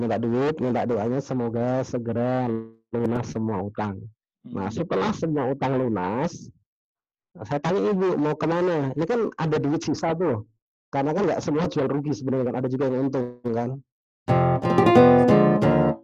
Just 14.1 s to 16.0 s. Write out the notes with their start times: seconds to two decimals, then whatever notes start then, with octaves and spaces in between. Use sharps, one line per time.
14.28 F2 C3 F3
14.62 F2 C3 F3
14.70 C4
14.78 G4
14.86 F4
14.95 F2 C3 F3 B3
15.28 D#2 D3 F3 G#3
15.62 D#2 D3 F3